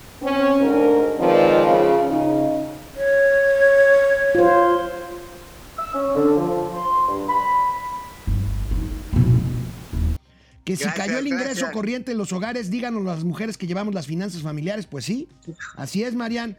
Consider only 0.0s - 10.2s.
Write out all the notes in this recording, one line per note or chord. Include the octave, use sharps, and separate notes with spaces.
C4 C#4
D2 G#2 D4 A#4
D#3 F3 G#3 C4 B4 D5
C#3 F3
C#3 D#4
C#5
F4 C5
E6
C#4
D3
F3
C6
G2
B5
G1
D#4
B2 C#4
F3
D#1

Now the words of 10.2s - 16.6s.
Que si cayó el ingreso corriente en los hogares, díganos las mujeres que llevamos las finanzas familiares. Pues sí, así es, Marian.